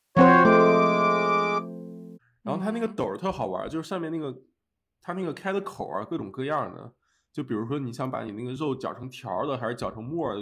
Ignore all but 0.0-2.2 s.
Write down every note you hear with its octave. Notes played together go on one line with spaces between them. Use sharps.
F3 C4 F#4 C5 C#5
G#3 A3 D6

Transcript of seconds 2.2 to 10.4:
然后它那个斗特好玩，就是上面那个它那个开的口啊，各种各样的。就比如说，你想把你那个肉绞成条的，还是绞成沫的？